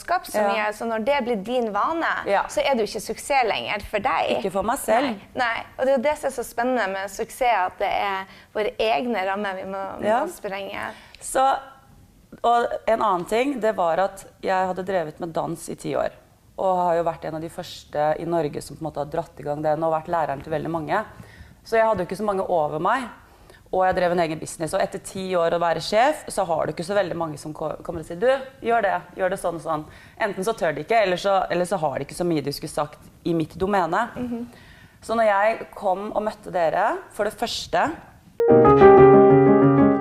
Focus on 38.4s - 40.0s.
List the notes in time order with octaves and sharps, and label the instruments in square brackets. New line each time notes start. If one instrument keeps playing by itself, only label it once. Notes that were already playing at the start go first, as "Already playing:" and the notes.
Already playing: [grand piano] A#4
[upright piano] B2 A#3 D#4 G4
[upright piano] C#3 [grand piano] G#4
[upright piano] G#3 C#4 [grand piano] G4
[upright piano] C#3 [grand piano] G4
[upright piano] G#3 C#4
C#3
G#3 C#4
C#3
G#3 C#4